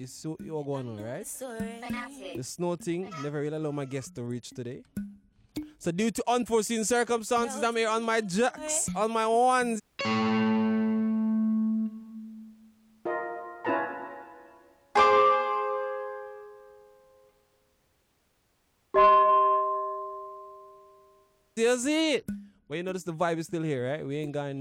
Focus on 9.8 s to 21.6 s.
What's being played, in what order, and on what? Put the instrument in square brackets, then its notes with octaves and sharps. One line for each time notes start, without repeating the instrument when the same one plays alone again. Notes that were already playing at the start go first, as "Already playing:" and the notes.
[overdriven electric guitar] A3 C#5
[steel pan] F4 A#4 D#5
C#4 E4 F4 B4 A5 A#5
[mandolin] G#4 C5 D6
[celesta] G4 D#5 C6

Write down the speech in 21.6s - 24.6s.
you see it? You notice the vibe is still here, right? We ain't going